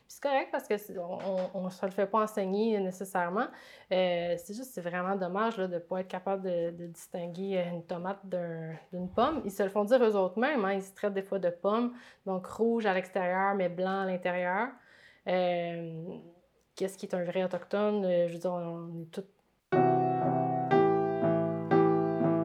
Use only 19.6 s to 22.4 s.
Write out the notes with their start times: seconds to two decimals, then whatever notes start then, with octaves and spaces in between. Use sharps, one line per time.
19.72 C3 E3 F#4
20.21 C3 E3
20.71 A2 E3 G4
21.22 A2 E3
21.71 A2 E3 G4
22.20 A2 E3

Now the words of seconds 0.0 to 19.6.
c'est correct parce qu'on ne se le fait pas enseigner nécessairement. Euh, c'est juste, c'est vraiment dommage là, de ne pas être capable de, distinguer une tomate d'une pomme. Ils se le font dire eux autres mêmes. Hein, ils se traitent des fois de pommes, donc rouge à l'extérieur, mais blanc à l'intérieur. Euh, qu'est-ce qui est un vrai autochtone? je veux dire, on est tous